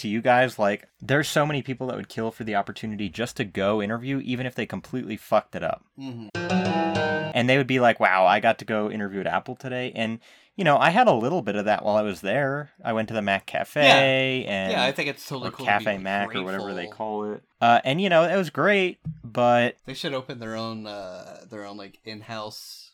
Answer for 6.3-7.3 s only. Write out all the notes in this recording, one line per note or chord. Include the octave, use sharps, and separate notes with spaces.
F3
F#3
E3
D#3